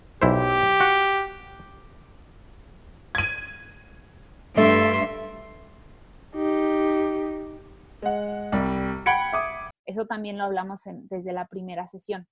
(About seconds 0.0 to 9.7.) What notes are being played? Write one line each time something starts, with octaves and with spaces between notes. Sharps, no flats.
B1 E4 G4 C5
F#4
G#6 D#7
G2 A3 A4 E5 C6
D#4 G4
G#3 F#5
C2 G3
F#5 G5 B5 G#6 C#7 D7
E5 D6 D#6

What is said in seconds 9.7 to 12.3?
Eso también lo hablamos desde la primera sesión.